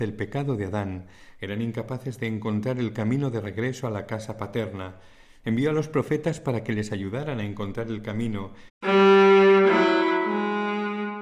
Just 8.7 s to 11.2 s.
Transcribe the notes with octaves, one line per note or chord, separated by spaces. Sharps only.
G3
F#3 E4
G#3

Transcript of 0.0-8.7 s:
del pecado de Adán. Eran incapaces de encontrar el camino de regreso a la casa paterna. Envió a los profetas para que les ayudaran a encontrar el camino,